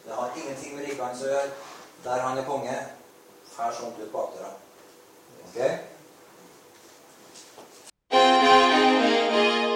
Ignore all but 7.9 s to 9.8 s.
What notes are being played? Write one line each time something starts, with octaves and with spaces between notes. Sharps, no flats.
C4 F4 G#4 G5
C4 F4 G#4 G5
C4 D#4 G#4 G5
A#3 D#4 G#4 F5
A#3 F4 G#4 D#5